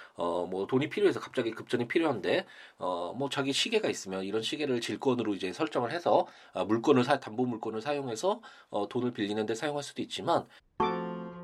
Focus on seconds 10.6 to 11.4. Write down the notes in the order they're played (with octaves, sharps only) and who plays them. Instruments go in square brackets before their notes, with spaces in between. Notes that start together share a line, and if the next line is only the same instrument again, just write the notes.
[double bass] F3 [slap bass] A3 C4 [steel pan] F#4 A4 D6 [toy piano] A5 C#6